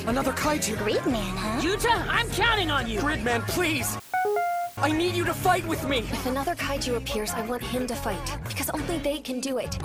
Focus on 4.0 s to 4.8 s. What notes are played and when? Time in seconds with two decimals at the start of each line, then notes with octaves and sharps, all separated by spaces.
4.14 F#5
4.25 G#4
4.36 F5